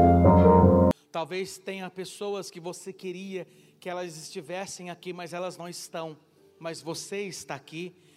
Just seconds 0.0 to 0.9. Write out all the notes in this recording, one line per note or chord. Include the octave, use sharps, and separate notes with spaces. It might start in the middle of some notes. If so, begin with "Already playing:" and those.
Already playing: F2 G#3 F5
F#2 C#5
A#4
F#2 C5